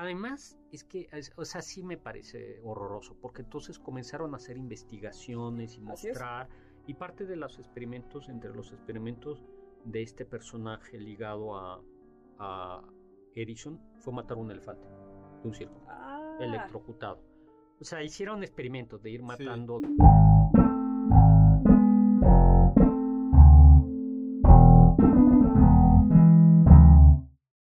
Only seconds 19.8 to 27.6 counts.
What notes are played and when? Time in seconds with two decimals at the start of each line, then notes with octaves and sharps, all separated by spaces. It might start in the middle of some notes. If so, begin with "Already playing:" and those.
Already playing: D4
19.98 G#1 G#2
20.54 A3 C4
21.10 G#1 G#2
21.65 G#3 B3
22.21 F1 F2 C3
22.76 A3 C4
23.32 D2 C3
24.43 E1 E2 B2
24.99 A3 C4
25.13 B3 D4
25.27 B3 D4
25.41 A3 C4
25.55 F1 E2 C3 G#3 B3
26.10 E3 G#3
26.66 D2 C3 E3 G#3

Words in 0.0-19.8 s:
además es que, o sea, sí me parece horroroso, porque entonces comenzaron a hacer investigaciones y mostrar, y parte de los experimentos, entre los experimentos de este personaje ligado a, a Edison fue matar un elefante de un circo, ah. electrocutado. O sea, hicieron experimentos de ir matando